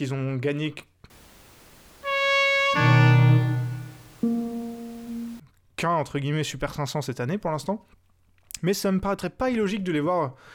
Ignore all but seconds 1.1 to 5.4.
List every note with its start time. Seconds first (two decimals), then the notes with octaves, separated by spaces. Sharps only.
2.05 C#5
2.75 B2 D#3 D4
4.23 A#3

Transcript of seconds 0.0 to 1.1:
Ils ont gagné